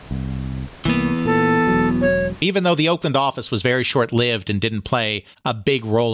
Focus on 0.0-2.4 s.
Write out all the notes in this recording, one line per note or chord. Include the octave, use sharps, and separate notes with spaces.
C2
C2 E3 A#3 B3
A#2 A4
E1 F#3
C#5